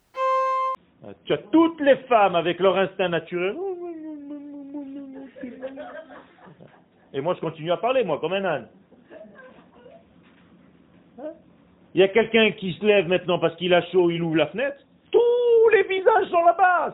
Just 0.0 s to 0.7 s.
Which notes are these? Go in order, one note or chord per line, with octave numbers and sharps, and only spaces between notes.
C5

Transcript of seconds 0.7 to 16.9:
Tu as toutes les femmes avec leur instinct naturel. Et moi, je continue à parler, moi, comme un âne. Il y a quelqu'un qui se lève maintenant parce qu'il a chaud, il ouvre la fenêtre. Tous les visages sont là-bas.